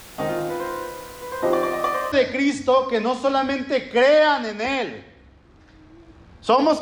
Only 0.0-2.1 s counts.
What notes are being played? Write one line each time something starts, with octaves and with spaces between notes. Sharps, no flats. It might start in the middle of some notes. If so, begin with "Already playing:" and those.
D#3 G#3 C4 D#4
F4
B4
C5
B4
B4
C5
F3 C4 D#4 G4 C5 D#5
D5
D5
D#5
D5
C5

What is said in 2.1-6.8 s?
de Cristo, que no solamente crean en Él. ¿Somos